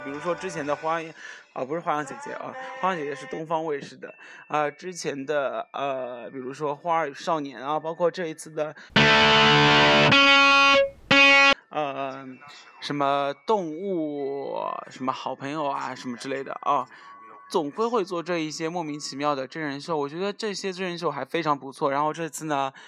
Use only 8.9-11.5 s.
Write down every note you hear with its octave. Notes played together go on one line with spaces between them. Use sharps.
D3 A3
C#4
C#4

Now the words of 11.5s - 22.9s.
呃，什么动物什么好朋友啊，什么之类的啊。总归会做这一些莫名其妙的真人秀，我觉得这些真人秀还非常不错。然后这次呢，